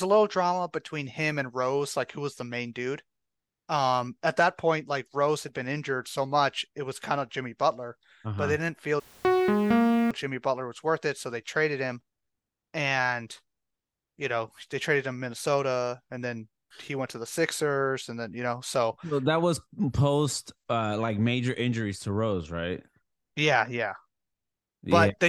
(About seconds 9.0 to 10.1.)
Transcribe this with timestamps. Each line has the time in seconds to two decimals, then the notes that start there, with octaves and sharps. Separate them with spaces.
9.25 F#4
9.48 G#3
9.70 A#3